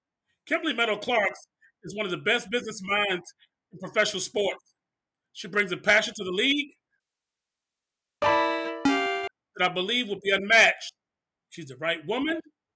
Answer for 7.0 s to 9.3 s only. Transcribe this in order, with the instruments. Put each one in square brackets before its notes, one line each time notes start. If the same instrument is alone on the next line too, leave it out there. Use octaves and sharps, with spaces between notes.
[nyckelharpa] E4 A#4 [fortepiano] D5 A5 B5
[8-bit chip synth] C#4 [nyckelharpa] G4 F5